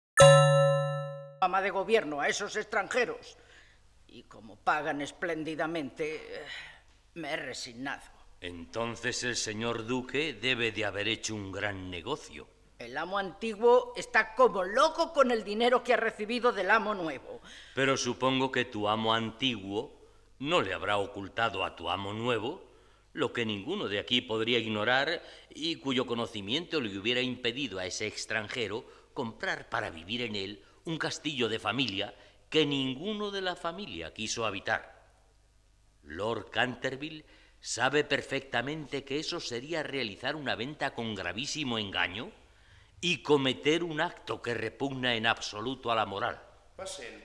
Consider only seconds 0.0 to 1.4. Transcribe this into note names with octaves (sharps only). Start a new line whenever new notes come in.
D3 C#5 E6 A6